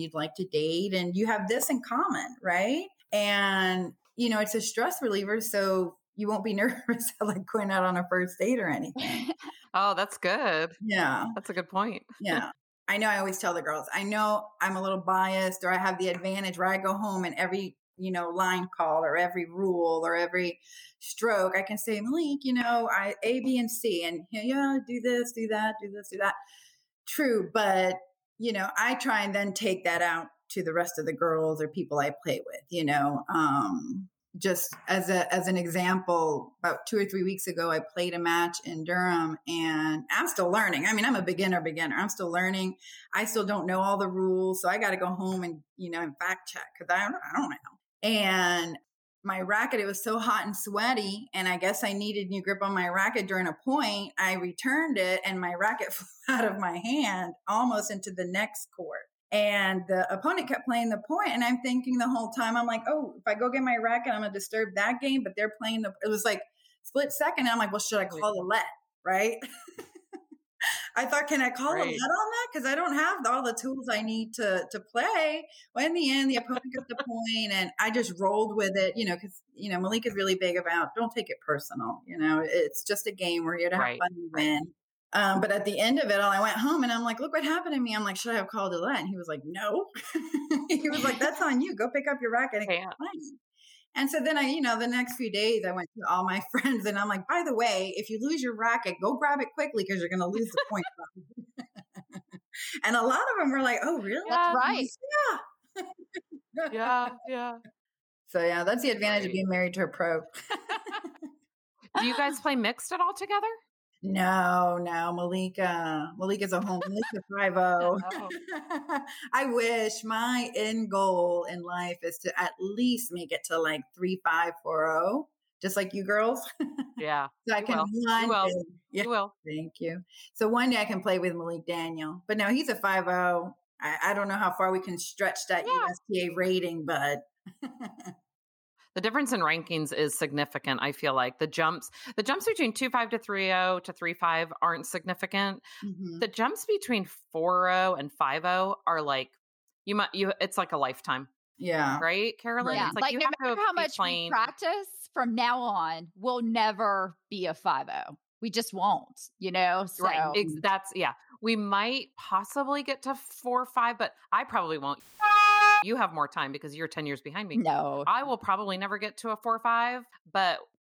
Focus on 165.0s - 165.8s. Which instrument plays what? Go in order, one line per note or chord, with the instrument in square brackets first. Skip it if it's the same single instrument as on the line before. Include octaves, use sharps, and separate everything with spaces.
[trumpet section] G#5 D#6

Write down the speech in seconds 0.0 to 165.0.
you'd like to date and you have this in common, right? And you know, it's a stress reliever so you won't be nervous like going out on a first date or anything. oh, that's good. Yeah. That's a good point. yeah. I know I always tell the girls, I know I'm a little biased or I have the advantage where I go home and every you know, line call or every rule or every stroke, I can say, Malik, you know, I A, B, and C, and yeah, do this, do that, do this, do that. True, but you know, I try and then take that out to the rest of the girls or people I play with. You know, um, just as a as an example, about two or three weeks ago, I played a match in Durham, and I'm still learning. I mean, I'm a beginner, beginner. I'm still learning. I still don't know all the rules, so I got to go home and you know and fact check because I don't, I don't know. And my racket, it was so hot and sweaty. And I guess I needed new grip on my racket during a point. I returned it and my racket flew out of my hand almost into the next court. And the opponent kept playing the point, and I'm thinking the whole time, I'm like, oh, if I go get my racket, I'm gonna disturb that game. But they're playing the. It was like split second. I'm like, well, should I call a let? Right? I thought, can I call right. a let on that? Because I don't have all the tools I need to to play. Well, in the end, the opponent got the point, and I just rolled with it. You know, because you know Malik is really big about don't take it personal. You know, it's just a game. We're here to have right. fun and win. Um, but at the end of it all, I went home and I'm like, look what happened to me. I'm like, should I have called a let? And he was like, no. he was like, that's on you. Go pick up your racket and yeah. And so then I, you know, the next few days I went to all my friends and I'm like, by the way, if you lose your racket, go grab it quickly because you're going to lose the point. and a lot of them were like, oh, really? That's right. Yeah. yeah. Yeah. So yeah, that's the advantage right. of being married to a pro. Do you guys play mixed at all together? No, no, Malika. Malika's a home. Malika five zero. Oh. oh. I wish my end goal in life is to at least make it to like three five four zero, just like you girls. Yeah, so I can will. one you will. Yeah, you will. Thank you. So one day I can play with Malik Daniel, but no, he's a five zero. I, I don't know how far we can stretch that yeah. USTA rating, but the difference in rankings is significant. I feel like the jumps, the jumps between two five to three zero to three five aren't significant. Mm-hmm. The jumps between four zero and five zero are like you might you. It's like a lifetime. Yeah. Right, Carolyn. Yeah. It's like, like no matter how much playing. we practice from now on, we'll never be a five zero we just won't, you know? So right. that's, yeah. We might possibly get to four or five, but I probably won't.